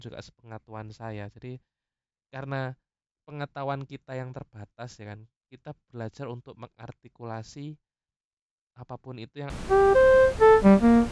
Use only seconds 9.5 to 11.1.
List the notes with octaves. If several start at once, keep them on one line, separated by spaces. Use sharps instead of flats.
G4
C5
A4
G3
A#3